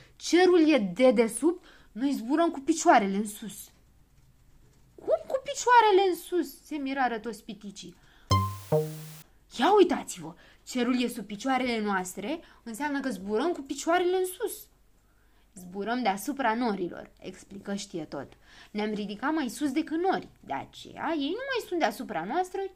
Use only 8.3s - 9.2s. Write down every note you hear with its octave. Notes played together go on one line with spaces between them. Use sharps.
G2 C6
D#3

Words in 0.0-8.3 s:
Cerul e de desubt, noi zburăm cu picioarele în sus. Cum cu picioarele în sus? se mirară toți piticii.